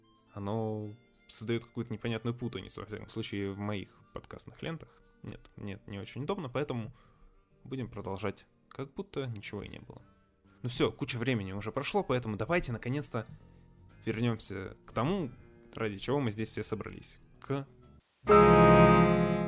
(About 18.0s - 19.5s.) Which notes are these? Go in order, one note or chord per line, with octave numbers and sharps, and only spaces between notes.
C2 E3 F3 G#3 D#4 G#4 E6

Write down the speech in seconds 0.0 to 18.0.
оно создает какую-то непонятную путаницу, во всяком случае, в моих подкастных лентах. Нет, нет, не очень удобно, поэтому будем продолжать как будто ничего и не было. Ну все, куча времени уже прошло, поэтому давайте наконец-то вернемся к тому, ради чего мы здесь все собрались. К